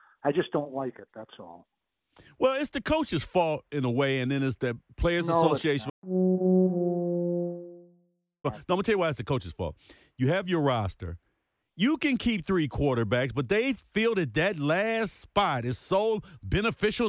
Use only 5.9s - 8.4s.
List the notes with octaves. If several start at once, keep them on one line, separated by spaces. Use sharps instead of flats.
F#3
F#3
F3